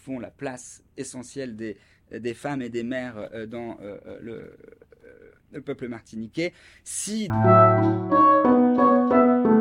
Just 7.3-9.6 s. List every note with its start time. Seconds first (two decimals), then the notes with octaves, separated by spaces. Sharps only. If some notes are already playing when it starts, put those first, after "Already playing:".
Already playing: A2
7.44 F#3 E5
7.78 E4
8.11 D#4 C#5
8.44 B3
8.78 B3 C#5
9.11 B3 E5
9.45 A3